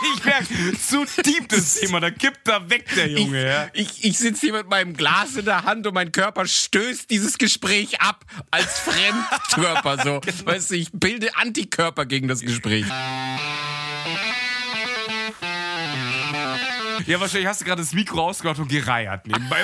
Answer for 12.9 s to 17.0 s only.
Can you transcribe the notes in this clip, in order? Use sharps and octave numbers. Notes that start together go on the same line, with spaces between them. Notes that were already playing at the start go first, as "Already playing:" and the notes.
Already playing: C3
D3
E3
G3
A3
B3
A3
B3
A3
A3
F3
E3
D3
C3
B2
C3
D3
D3
C3
B3
C4
B3
A3